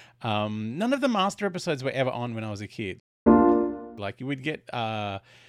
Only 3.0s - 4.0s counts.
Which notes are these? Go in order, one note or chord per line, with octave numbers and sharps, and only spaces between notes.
A#3 D4 F4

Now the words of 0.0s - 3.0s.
Um, none of the Master episodes were ever on when I was a kid.